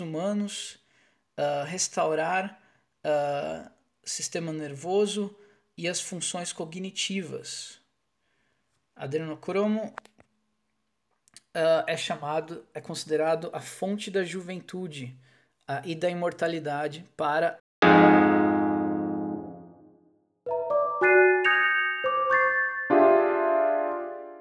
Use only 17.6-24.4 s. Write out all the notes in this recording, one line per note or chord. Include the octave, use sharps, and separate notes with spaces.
F2 G#2 G#3
B4 E5 A#5
D5 D6
F#4 G#5 F#6 A6 C7 D#7
D#6 G6 G#6 A#6 C#7 F7
C5 D6
C#6 G6 A6 C7
D4 F4 G4 G#4 E5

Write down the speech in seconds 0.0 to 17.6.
humanos, uh, restaurar uh, sistema nervoso e as funções cognitivas. Adrenocromo uh, é chamado, é considerado a fonte da juventude uh, e da imortalidade para